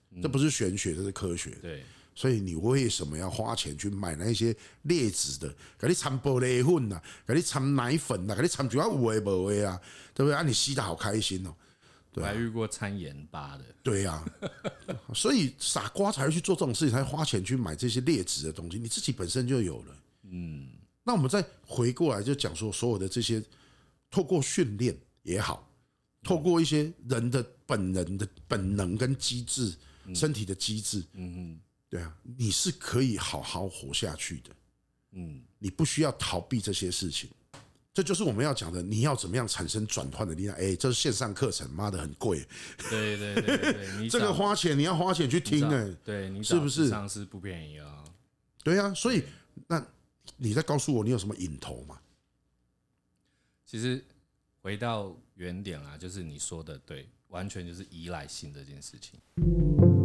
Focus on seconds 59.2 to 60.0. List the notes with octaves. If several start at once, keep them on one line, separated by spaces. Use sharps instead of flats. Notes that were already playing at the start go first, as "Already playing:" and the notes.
F3
G1 E3
D3
G2 C3 F3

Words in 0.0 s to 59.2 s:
这不是玄学，这是科学。对，所以你为什么要花钱去买那些劣质的？给你掺玻璃粉呐，给你掺奶粉呐，给你掺主要五味不味啊？对不对？啊，你吸的好开心哦。我还遇过掺盐巴的。对呀，所以傻瓜才会去做这种事情，才花钱去买这些劣质的东西。你自己本身就有了。嗯，那我们再回过来就讲说，所有的这些。透过训练也好，透过一些人的本能的本能跟机制，身体的机制，嗯嗯，对啊，你是可以好好活下去的，嗯，你不需要逃避这些事情，这就是我们要讲的，你要怎么样产生转换的力量？哎，这是线上课程，妈的很贵，对对对对， 这个花钱你要花钱去听哎，对，你是不是？上是不便宜啊，对啊，所以那你在告诉我，你有什么瘾头吗？其实回到原点啦，就是你说的对，完全就是依赖性这件事情。